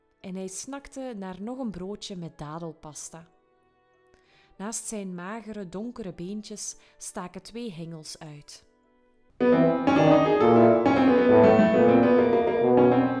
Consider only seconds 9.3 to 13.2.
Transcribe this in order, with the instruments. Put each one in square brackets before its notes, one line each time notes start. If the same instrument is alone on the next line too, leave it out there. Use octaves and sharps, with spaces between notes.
[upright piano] B3
[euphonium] E3 [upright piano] C4
[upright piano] C#4
[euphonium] D#3 [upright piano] D4
[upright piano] D#4
G#4
[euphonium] A#2 [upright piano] A4
[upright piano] E4
C#4
C4
B3
B3
[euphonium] A2 [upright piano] B3
[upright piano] A3
A3
[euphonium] A#2 [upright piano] B3
[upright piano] C4
B3
A#3
A#3
A#3
[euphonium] B2
[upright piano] C#4
C4